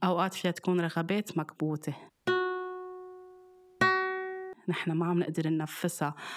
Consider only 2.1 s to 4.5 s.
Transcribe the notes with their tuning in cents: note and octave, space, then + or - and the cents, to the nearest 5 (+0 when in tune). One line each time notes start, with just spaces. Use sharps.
F#4 -10
F#4 +30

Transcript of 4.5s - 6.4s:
نحن ما عم نقدر ننفسها